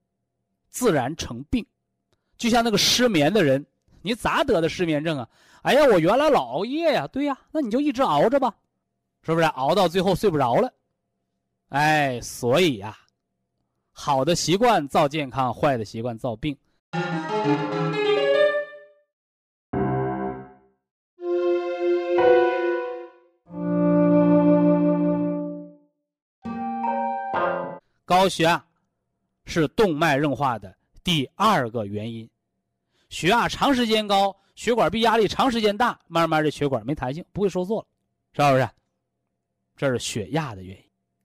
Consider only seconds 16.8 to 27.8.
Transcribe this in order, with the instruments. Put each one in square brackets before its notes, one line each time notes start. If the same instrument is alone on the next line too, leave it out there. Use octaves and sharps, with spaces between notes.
[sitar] E3
D#4
G#3
C#3
G#2
D#3
G#4
G4
C#5
D5
[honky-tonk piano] C2
[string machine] F4 C5
[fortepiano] F#4 B4
[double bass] F3 D4
[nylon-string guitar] A#3 [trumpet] G5
[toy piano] C#5 A#5
[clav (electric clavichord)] F2 F3 [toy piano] C#5 B5 [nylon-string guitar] E5